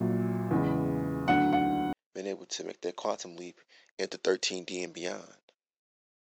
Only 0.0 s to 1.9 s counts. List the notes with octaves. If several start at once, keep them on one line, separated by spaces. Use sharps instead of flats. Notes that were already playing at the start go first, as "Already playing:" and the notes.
Already playing: A#1 A#2 F#3
E2 C#3 E3 G#3
D2 D3 F#3 F#5
F#5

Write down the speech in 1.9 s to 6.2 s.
been able to make that quantum leap into 13D and beyond.